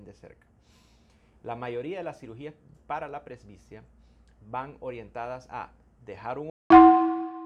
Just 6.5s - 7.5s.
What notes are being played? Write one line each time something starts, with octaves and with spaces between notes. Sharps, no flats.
E4 F#5 C6